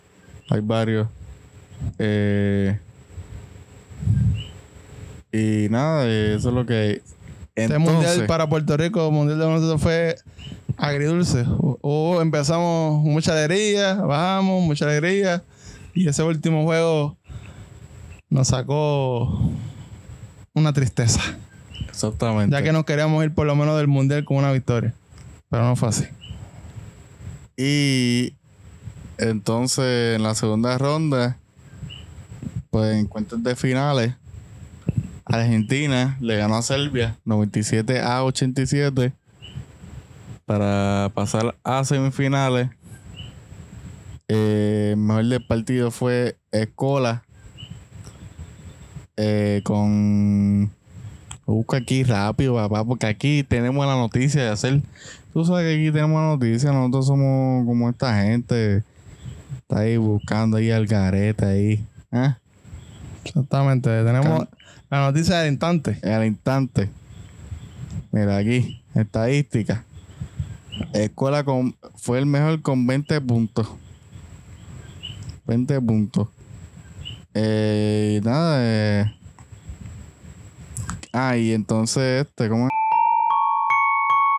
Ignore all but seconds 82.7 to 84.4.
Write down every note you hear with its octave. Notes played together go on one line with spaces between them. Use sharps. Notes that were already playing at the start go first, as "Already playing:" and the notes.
Already playing: A5 D7
A#5
C#6
C#6 C#7
C#6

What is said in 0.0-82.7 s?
Hay varios. Eh, y nada, eso es lo que. Este Entonces, mundial para Puerto Rico, mundial de baloncesto fue agridulce. O, empezamos mucha alegría, bajamos, mucha alegría. Y ese último juego nos sacó una tristeza. exactamente. Ya que nos queríamos ir por lo menos del mundial con una victoria. Pero no fue así. Y entonces en la segunda ronda, pues en cuentas de finales, Argentina le ganó a Serbia 97 a 87 para pasar a semifinales. Eh, el mejor del partido fue Escola eh, con busca aquí rápido papá porque aquí tenemos la noticia de hacer tú sabes que aquí tenemos la noticia nosotros somos como esta gente está ahí buscando ahí al garete ahí ¿ah? Exactamente. Tenemos la noticia del instante. al instante mira aquí estadística Escuela con, fue el mejor con 20 puntos 20 puntos eh, nada eh. ah y entonces este ¿cómo